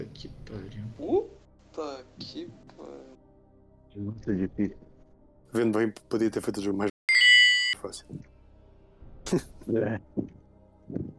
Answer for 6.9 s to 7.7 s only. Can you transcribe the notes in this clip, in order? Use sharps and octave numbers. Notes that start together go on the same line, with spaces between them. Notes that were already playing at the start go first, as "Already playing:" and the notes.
C7
B6
F#7